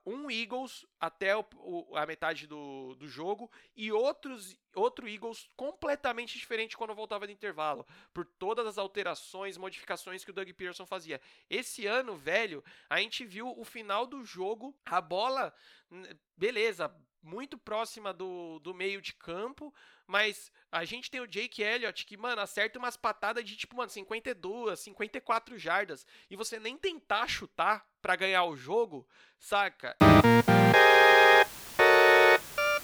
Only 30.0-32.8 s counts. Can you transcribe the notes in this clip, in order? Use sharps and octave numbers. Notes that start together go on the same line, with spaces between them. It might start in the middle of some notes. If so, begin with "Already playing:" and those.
D#2 G#2 E3 G3 D4 D#4
A#2 A#3
A#2 F3 G3
G4 G#4 A#4 C5 D#5 G#5
F#4 A4 A#4 C#5 D#5
D5 F6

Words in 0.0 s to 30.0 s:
um Eagles até o, o, a metade do, do jogo e outros outro Eagles completamente diferente quando voltava de intervalo, por todas as alterações, modificações que o Doug Pearson fazia. Esse ano, velho, a gente viu o final do jogo, a bola, beleza, muito próxima do, do meio de campo, mas a gente tem o Jake Elliott que, mano, acerta umas patadas de tipo, mano, 52, 54 jardas e você nem tentar chutar para ganhar o jogo, saca?